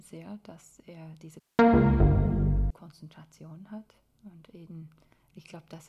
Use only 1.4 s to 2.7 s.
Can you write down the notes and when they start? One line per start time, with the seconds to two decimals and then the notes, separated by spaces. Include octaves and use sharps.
1.59 A#3
1.73 C#2
2.00 G1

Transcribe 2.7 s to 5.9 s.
Konzentration hat und eben, ich glaube, das